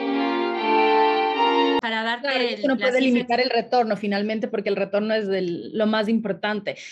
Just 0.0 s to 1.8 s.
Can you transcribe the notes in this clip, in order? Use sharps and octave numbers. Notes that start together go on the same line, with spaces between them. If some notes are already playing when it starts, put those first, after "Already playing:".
Already playing: A#3 C#4 G4
F4 F5
A3 D4 F4 G4 A4 G5
C#4 F4 A4 A#4 A#5